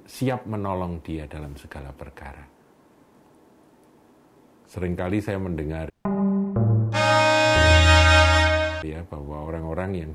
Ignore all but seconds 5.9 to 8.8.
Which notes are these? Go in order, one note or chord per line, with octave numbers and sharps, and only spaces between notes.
G3
A2
C#4 D#4
E2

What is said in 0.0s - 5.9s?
siap menolong dia dalam segala perkara. Seringkali saya mendengar